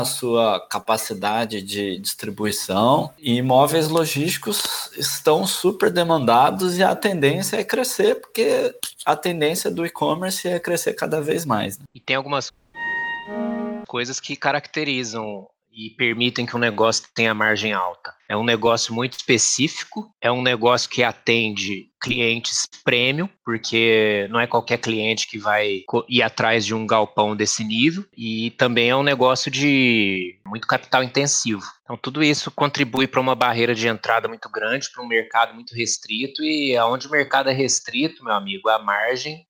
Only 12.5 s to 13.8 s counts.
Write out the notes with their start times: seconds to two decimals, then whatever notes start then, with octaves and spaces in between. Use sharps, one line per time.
12.76 A#5
13.27 G#3 A#3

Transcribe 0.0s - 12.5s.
a sua capacidade de distribuição e imóveis logísticos estão super demandados e a tendência é crescer porque a tendência do e-commerce é crescer cada vez mais. Né? E tem algumas